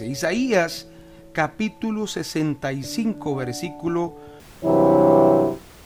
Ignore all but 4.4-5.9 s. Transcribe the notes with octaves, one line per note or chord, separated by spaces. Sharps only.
G2 C3 E3 F#3 E4 C#5